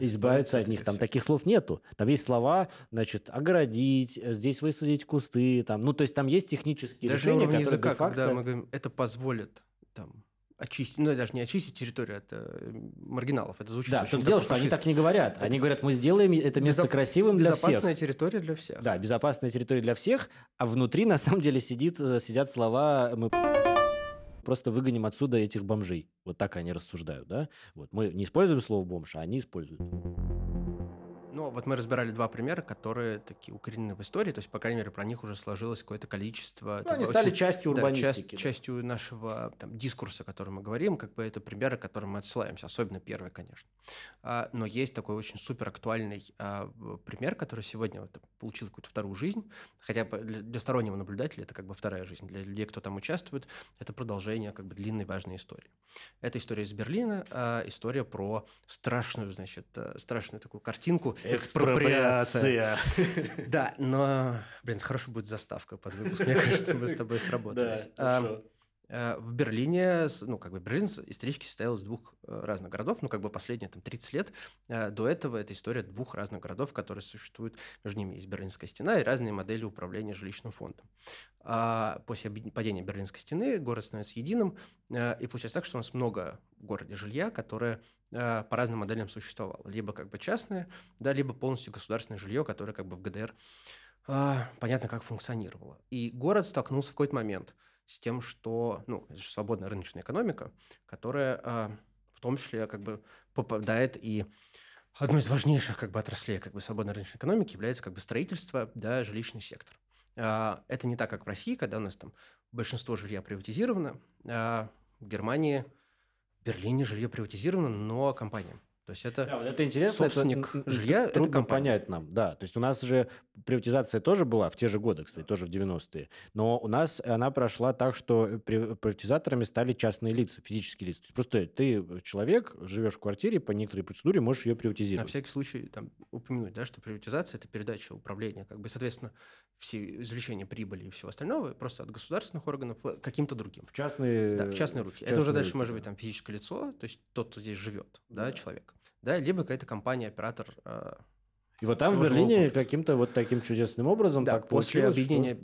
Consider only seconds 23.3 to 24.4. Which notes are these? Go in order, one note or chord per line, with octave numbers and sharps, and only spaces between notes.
F4
D4
C#5
F4
D5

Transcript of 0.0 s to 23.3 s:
избавиться от них. Там всех. таких слов нету. Там есть слова, значит, огородить, э, здесь высадить кусты, там, ну, то есть там есть технические Даже решения, которые языка, когда мы говорим, это позволит там очистить, ну, даже не очистить территорию от э, маргиналов, это звучит Да, в очень том так дело, что они так не говорят. Они говорят, мы сделаем это место Безоп- красивым для Безопасная всех. территория для всех. Да, безопасная территория для всех, а внутри на самом деле сидит, э, сидят слова «мы